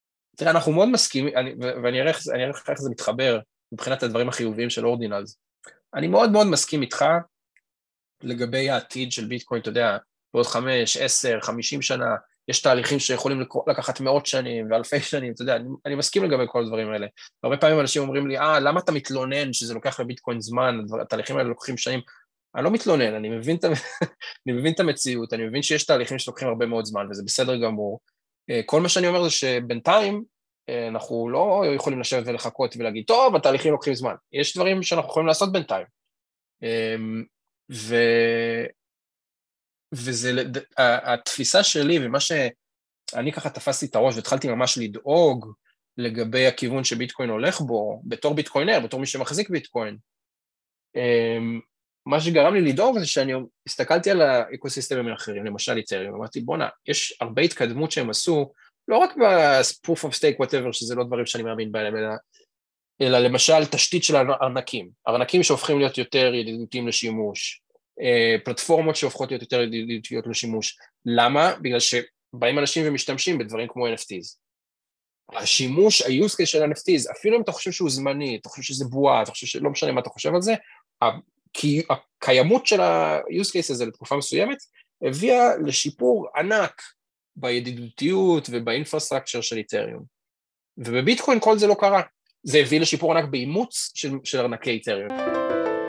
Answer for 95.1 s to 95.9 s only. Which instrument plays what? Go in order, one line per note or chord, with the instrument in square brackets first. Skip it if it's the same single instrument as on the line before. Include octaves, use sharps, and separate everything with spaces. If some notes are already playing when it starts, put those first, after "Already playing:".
Already playing: [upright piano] C4
[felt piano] D5
[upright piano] E4
[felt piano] C5
[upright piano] E4 [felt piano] B4
[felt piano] A4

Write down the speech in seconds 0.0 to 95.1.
תראה, אנחנו מאוד מסכימים, ואני אראה איך זה מתחבר מבחינת הדברים החיוביים של אורדינלס. אני מאוד מאוד מסכים איתך לגבי העתיד של ביטקוין, אתה יודע, בעוד חמש, עשר, חמישים שנה, יש תהליכים שיכולים לקחת מאות שנים ואלפי שנים, אתה יודע, אני, אני מסכים לגבי כל הדברים האלה. הרבה פעמים אנשים אומרים לי, אה, למה אתה מתלונן שזה לוקח לביטקוין זמן, התהליכים האלה לוקחים שנים? אני לא מתלונן, אני מבין, אני מבין את המציאות, אני מבין שיש תהליכים שלוקחים הרבה מאוד זמן, וזה בסדר גמור. אה, כל מה שאני אומר זה שבינתיים אה, אנחנו לא יכולים לשבת ולחכות ולהגיד, טוב, התהליכים לוקחים זמן. יש דברים שאנחנו יכולים לעשות בינתיים. אמ, ו... וזה, התפיסה שלי ומה שאני ככה תפסתי את הראש והתחלתי ממש לדאוג לגבי הכיוון שביטקוין הולך בו, בתור ביטקוינר, בתור מי שמחזיק ביטקוין, אמ, מה שגרם לי לדאוג זה שאני הסתכלתי על האקוסיסטמים האחרים, למשל איתריום, אמרתי בואנה, יש הרבה התקדמות שהם עשו, לא רק ב-proof of stake whatever, שזה לא דברים שאני מאמין בהם, אלא, אלא למשל תשתית של ארנקים, ארנקים שהופכים להיות יותר ידידותיים לשימוש, אה, פלטפורמות שהופכות להיות יותר ידידותיות לשימוש. למה? בגלל שבאים אנשים ומשתמשים בדברים כמו NFTs. השימוש, ה-use case של NFTs, אפילו אם אתה חושב שהוא זמני, אתה חושב שזה בועה, אתה חושב שלא משנה מה אתה חושב על זה, כי הקיימות של ה-use case הזה לתקופה מסוימת הביאה לשיפור ענק בידידותיות ובאינפרסטרקצ'ר של איתריום. ובביטקוין כל זה לא קרה. זה הביא לשיפור ענק באימוץ של, של ארנקי איתריום.